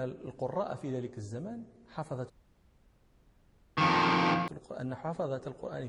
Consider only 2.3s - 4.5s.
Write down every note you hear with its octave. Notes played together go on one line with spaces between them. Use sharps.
F2 D#3